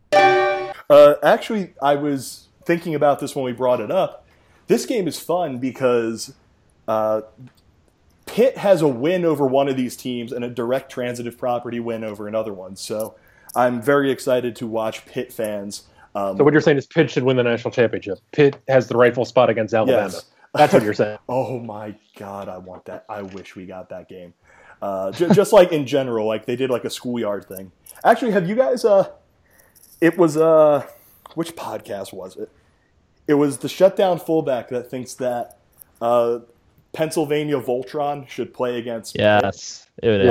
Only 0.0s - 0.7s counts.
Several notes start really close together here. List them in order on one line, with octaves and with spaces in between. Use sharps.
D5 G5 F#4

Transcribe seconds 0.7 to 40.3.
Uh, actually, I was thinking about this when we brought it up. this game is fun because uh, Pitt has a win over one of these teams and a direct transitive property win over another one. So I'm very excited to watch Pitt fans. Um, So what you're saying is Pitt should win the national championship. Pitt has the rightful spot against Alabama. Yes. That's what you're saying. Oh my god, I want that. I wish we got that game. Uh, j- just like in general, like they did like a schoolyard thing. Actually, have you guys? Uh, it was uh, which podcast was it? It was the shutdown fullback that thinks that uh, Pennsylvania Voltron should play against Yes, it is.